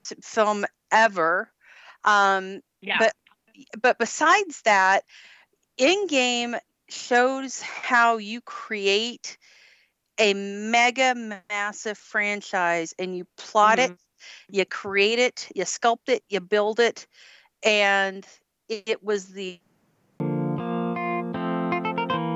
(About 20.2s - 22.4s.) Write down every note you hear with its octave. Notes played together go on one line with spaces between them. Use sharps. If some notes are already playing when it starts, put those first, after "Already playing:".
Already playing: D3 F3 A#3
F3 A#3
F4
F3 A3 C4
F4
A4
A#4
E3 A#3 C5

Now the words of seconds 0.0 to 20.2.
film ever. Um, Yeah. But but besides that, Endgame shows how you create a mega massive franchise and you plot it, you create it, you sculpt it, you build it, and it was the,